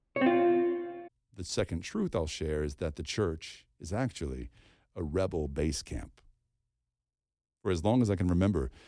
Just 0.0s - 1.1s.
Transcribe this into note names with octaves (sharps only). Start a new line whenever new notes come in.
C#5
C4
F4